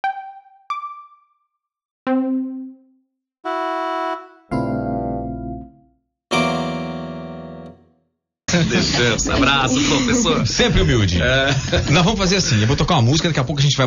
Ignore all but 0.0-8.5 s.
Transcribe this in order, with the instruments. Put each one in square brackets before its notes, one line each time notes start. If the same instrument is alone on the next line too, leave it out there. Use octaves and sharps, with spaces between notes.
[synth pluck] G5
D6
C4
[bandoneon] E4 F#4
[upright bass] A#1 [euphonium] G2 [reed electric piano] C#3 A3 C4 [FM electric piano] E4 F4 F5
[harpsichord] E2 F#3 A#3 C5 D6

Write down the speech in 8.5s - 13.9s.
Então... abraço, professor. Sempre humilde. É. Nós vamos fazer assim, eu vou tocar uma música, daqui a pouco a gente vai